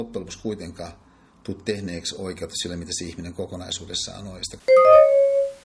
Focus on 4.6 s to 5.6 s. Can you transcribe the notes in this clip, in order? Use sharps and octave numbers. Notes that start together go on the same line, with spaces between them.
C5
D#6
D#5
C#5